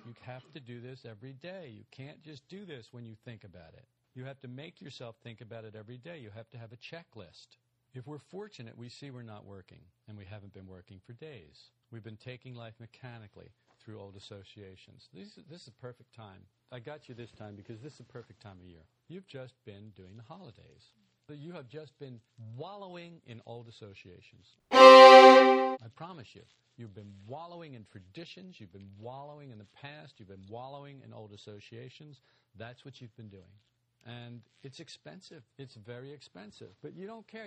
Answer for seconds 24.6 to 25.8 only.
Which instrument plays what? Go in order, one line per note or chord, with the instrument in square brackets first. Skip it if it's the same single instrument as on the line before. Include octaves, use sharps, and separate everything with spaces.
[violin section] C4 G4 C5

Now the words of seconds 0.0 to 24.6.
You have to do this every day. You can't just do this when you think about it. You have to make yourself think about it every day. You have to have a checklist. If we're fortunate, we see we're not working, and we haven't been working for days. We've been taking life mechanically through old associations. This, this is a perfect time. I got you this time because this is a perfect time of year. You've just been doing the holidays. You have just been wallowing in old associations.